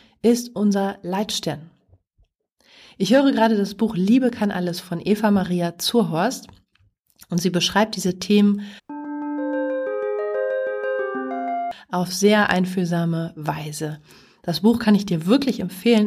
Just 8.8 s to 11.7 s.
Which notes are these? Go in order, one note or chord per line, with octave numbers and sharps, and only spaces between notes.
D4
D4
D4
C5
C5
C5
G#4
G#4
D#5
C5
C5
G#4
C5
G4
C4
F5
F5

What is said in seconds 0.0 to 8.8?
ist unser Leitstern. Ich höre gerade das Buch Liebe kann alles von Eva Maria Zurhorst und sie beschreibt diese Themen